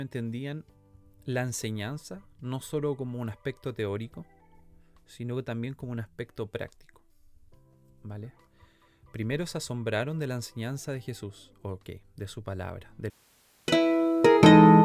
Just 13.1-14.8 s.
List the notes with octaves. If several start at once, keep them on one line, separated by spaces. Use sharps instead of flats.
E4 B4
G#4 A#4
E3 G#3 D#4 A4 D#5